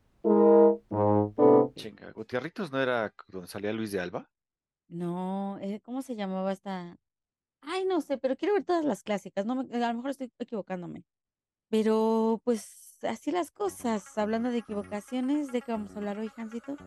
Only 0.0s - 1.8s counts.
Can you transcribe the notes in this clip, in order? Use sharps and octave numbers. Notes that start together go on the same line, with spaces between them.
G#3 E4 A#4
G#2
A2 C3 B3 D4 A4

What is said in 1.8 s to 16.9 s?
Chinga, ¿Gutierritos no era donde salía Luis de Alba? No, eh, ¿cómo se llamaba esta? Ay, no sé, pero quiero ver todas las clásicas. No, a lo mejor estoy equivocándome. Pero, pues, así las cosas. Hablando de equivocaciones, ¿de qué vamos a hablar hoy, Jancito?